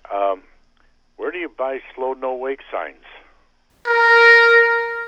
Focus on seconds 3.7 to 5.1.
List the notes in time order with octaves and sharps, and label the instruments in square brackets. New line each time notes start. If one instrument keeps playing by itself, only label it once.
[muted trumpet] A#4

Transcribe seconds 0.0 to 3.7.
Um, where do you buy slow no wake signs?